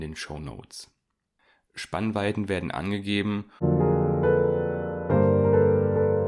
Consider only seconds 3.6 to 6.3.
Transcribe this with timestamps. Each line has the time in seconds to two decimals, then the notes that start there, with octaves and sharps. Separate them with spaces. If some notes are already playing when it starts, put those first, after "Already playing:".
Already playing: F2 D3 F#3 A#3 F4
3.79 G#4 A#4
4.23 A4 B4
5.09 G2 D3 G3 A#3 A#4 C5
5.44 A#4
5.53 A4 B4
5.95 A4 B4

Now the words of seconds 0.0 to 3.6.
den Show Notes. Spannweiten werden angegeben,